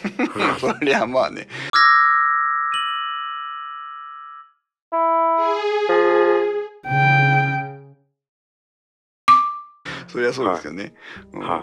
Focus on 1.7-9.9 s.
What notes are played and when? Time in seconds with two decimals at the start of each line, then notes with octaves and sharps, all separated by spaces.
1.73 D6 E6 F6 G#6 A#6
2.72 D#7 F#7
4.92 E4
5.35 G#4
5.89 F3
6.87 C#3 G5
9.28 D6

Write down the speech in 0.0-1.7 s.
そりゃまあね、